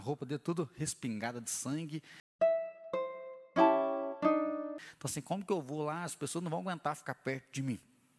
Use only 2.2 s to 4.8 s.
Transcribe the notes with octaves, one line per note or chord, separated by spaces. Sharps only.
E5
C5
C#4 E4 G4 A5
D4 D#4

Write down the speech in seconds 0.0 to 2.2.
a roupa dele toda respingada de sangue.